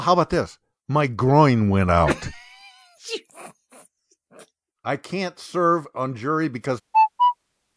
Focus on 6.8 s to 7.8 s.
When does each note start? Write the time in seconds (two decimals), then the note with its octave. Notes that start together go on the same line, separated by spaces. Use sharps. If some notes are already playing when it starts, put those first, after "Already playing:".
6.95 A5
7.20 B5